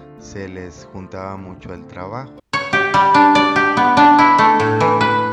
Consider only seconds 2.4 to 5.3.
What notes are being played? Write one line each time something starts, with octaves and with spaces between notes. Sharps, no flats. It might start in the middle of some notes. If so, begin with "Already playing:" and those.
C#5
G4
G3
D4
D5
G4
B3
D4
E4
A3
A2
E3
B4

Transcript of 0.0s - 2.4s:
se les juntaba mucho el trabajo.